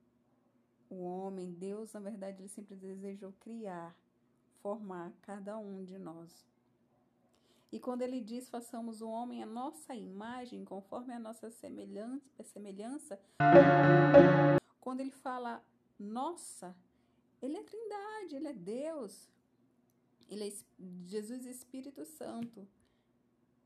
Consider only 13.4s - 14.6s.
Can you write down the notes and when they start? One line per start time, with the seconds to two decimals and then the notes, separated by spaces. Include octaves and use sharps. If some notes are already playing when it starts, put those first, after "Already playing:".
Already playing: D3 F5
13.52 F3 C#4
13.83 D3
14.14 F3 C#4